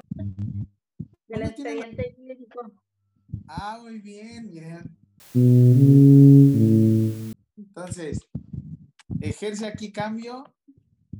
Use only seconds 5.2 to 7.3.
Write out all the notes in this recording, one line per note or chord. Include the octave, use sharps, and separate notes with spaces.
B2
C#3
A2